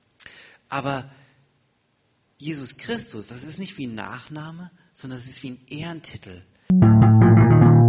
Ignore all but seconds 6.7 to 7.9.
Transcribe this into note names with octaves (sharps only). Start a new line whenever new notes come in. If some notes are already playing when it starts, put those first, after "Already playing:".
Already playing: F#3
A2
A2
A#2 F3
A#2 E3
D#3
A#2 D#3